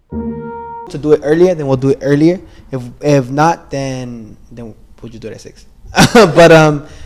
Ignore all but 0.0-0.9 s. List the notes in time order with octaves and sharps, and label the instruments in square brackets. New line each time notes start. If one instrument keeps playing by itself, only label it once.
[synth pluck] D#2 [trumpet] A#4